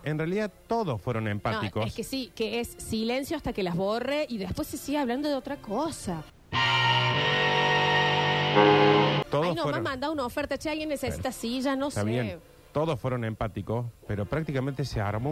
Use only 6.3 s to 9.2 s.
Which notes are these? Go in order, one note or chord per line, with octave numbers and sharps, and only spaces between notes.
B2 A#5 C6 F6 D7
D3 B3 A#5 A#6
G#2 G#4 C6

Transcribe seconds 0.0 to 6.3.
En realidad todos fueron empáticos. No, es que sí, que es silencio hasta que las borre y después se sigue hablando de otra cosa.